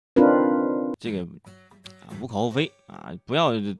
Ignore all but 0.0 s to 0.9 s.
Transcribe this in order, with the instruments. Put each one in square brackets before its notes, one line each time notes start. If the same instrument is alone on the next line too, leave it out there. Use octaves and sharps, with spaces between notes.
[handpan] C4 D4 D#4 F4 A#4 B4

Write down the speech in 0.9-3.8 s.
这个啊无可厚非啊，不要